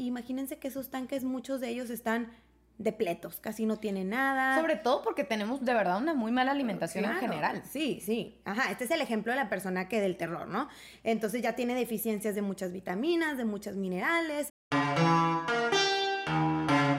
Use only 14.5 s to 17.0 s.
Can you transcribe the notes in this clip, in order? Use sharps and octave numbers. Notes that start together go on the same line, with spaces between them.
C#3
E3
A#3
G4
D#2
C#3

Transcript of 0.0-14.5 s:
imagínense que esos tanques, muchos de ellos están depletos, casi no tiene nada. Sobre todo porque tenemos de verdad una muy mala alimentación en general. Sí, sí. Ajá, este es el ejemplo de la persona que del terror, ¿no? Entonces ya tiene deficiencias de muchas vitaminas, de muchos minerales.